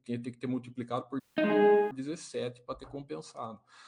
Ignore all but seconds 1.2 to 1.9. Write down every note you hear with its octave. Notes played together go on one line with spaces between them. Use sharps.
D#4
G#3
G#4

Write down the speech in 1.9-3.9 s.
17 para ter compensado.